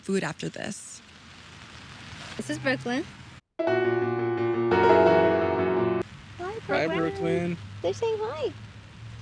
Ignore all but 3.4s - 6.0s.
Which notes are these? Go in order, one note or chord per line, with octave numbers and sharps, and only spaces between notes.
E4
A#2 F#4
A#2
A#2
A#2
A#2
A#2
F#2 F#4 A#4
A#4
F#2 E4 G#4
E3 F#4
E3
F#2
F#2
A#2